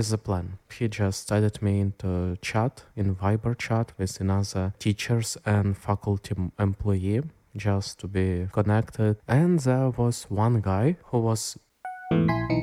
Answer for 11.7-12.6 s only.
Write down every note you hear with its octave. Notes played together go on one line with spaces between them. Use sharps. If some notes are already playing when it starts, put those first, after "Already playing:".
F#5
E2 G#2 E3 A3
A#1 E4 G#5 C6 B6
B1 E3 D#4 C#7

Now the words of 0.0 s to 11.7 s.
is the plan?" He just added me into chat in Viber chat with another teachers and faculty employee just to be connected. And there was one guy who was